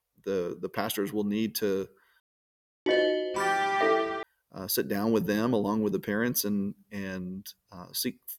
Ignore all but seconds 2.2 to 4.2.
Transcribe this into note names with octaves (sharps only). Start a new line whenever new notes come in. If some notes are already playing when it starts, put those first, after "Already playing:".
D#4 F4 F#4 C5 D#5
G4 B5 F6 A6
E4 A4 E5